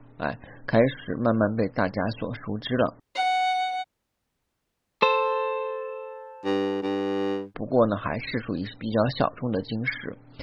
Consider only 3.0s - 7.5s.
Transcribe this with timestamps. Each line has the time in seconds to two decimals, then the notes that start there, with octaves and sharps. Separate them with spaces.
3.15 F#5
5.02 A4 C5
6.45 G2
6.82 G2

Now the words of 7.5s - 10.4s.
不过呢，还是属于比较小众的晶石。